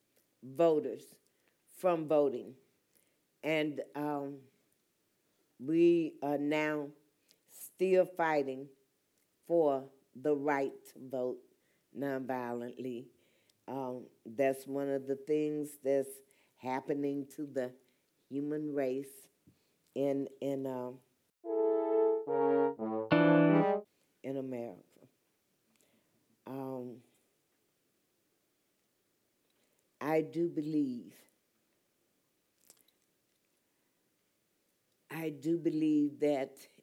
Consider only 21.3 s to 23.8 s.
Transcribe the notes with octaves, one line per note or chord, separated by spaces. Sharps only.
E4 G#4 A4
C#3 C#4 A#4
A2
E3 F3 D4
G3 G#3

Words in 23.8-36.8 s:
in America. Um, I do believe. I do believe that